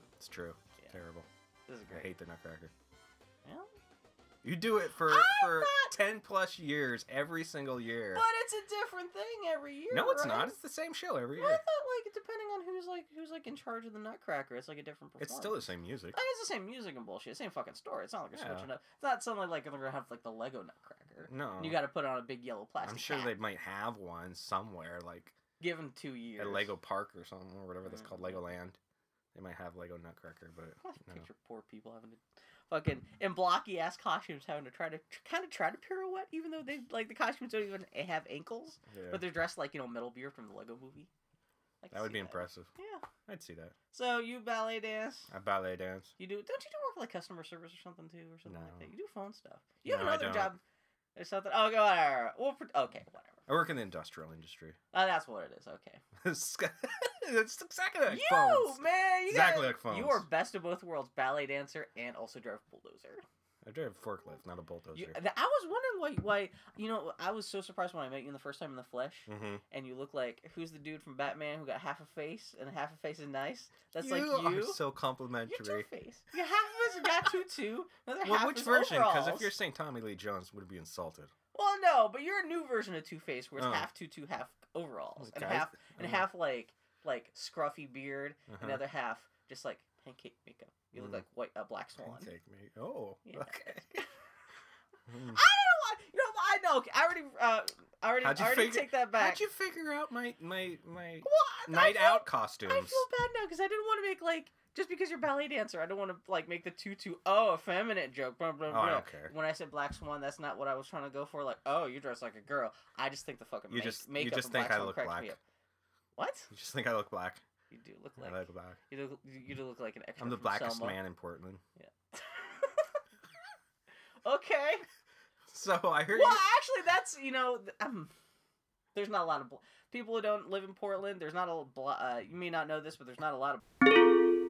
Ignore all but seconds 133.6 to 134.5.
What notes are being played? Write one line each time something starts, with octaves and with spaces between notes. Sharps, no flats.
C4 F4 G#4 A4